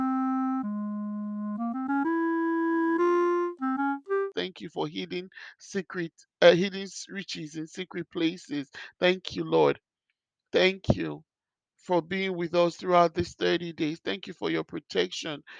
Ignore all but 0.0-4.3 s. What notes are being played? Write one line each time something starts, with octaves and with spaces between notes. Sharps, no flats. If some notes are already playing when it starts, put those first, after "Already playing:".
Already playing: C4
G#3
A#3
C4
C#4
E4
F4
C4
C#4
G4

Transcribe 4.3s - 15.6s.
Thank you for hidden secret, uh, hidden riches in secret places. Thank you, Lord. Thank you for being with us throughout these 30 days. Thank you for your protection